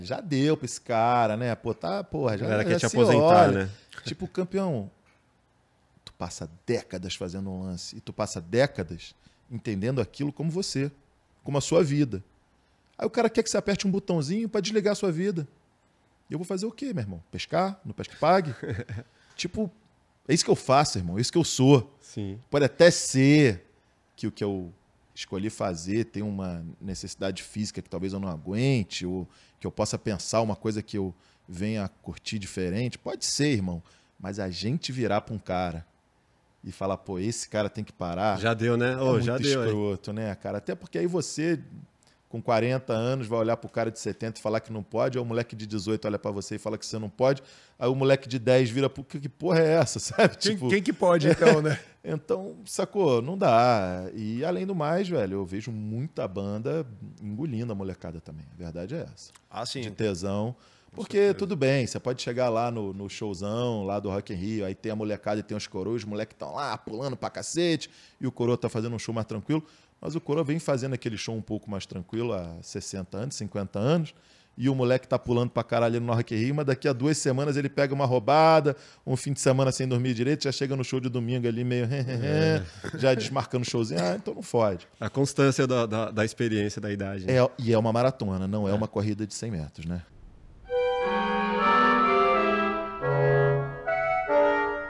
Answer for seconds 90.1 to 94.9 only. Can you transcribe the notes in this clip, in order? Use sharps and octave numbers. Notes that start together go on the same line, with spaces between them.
B4 G5
F#3 G#3
B3 A#4 D5 E6
G4 C5 F5 D6
G#3 E4 G4 E5
E2 C#3 C#4
E5 F#5
D4 G#4 A#4